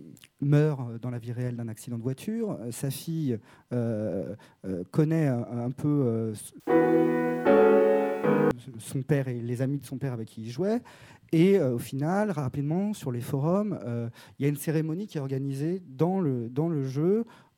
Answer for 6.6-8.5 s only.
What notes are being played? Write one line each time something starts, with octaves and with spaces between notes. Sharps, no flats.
E3 B3 F#4 B4
G#3 C#4 F#4 A4
D#3 G#3 B3